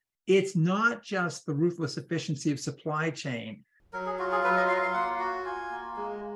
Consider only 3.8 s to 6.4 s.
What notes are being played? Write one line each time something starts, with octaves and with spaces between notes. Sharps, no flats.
F#3 A#4
G#4
F4 F#4
G#4
F#3 B4
D#5
F4 F5
F5
A#3 F#5
F#4
F4 G#5
A#3
G#3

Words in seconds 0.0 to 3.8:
it's not just the ruthless efficiency of supply chain